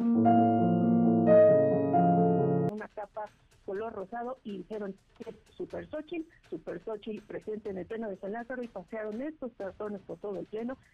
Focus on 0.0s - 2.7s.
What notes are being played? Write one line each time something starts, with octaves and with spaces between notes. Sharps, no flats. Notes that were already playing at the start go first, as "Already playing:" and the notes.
Already playing: A#3
A2
F5
A2
F3
A#3
A2
A3 D#5
C#3
C#3
F3 F5
A3
C#3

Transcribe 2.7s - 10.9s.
una capa color rosado y dijeron, es Super Xochitl, Super Xochitl presente en el pleno de San Lázaro y pasearon estos cartones por todo el pleno.